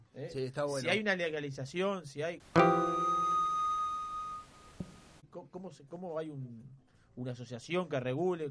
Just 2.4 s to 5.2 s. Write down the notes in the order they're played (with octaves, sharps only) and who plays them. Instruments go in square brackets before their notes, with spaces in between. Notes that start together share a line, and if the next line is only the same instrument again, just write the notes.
[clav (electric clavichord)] E3 F3 G4 [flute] D#6